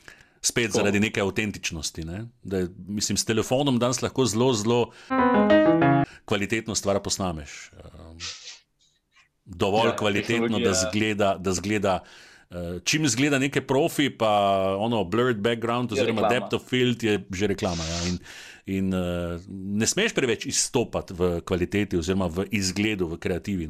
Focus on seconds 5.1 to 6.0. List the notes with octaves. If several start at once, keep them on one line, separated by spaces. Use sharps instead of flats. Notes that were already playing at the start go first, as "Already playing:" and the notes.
Already playing: C4
B3
G#3
D#4
E3
C#3